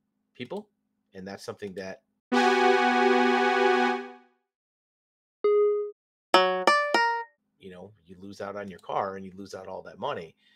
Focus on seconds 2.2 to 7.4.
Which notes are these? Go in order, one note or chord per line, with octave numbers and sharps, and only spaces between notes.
B3 F#4 G4 F#5 G#5
G#4
F#3
D5
A#4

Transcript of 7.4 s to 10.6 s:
you know you lose out on your car and you lose out all that money.